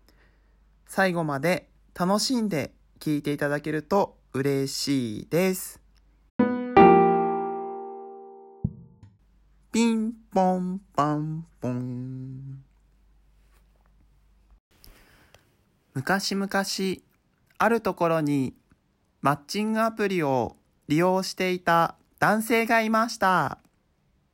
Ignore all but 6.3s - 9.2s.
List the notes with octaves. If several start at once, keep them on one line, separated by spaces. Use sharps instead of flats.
B3
F3 A#3 E4 G4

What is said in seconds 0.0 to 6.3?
最後まで楽しんで聞いていただけると嬉しいです。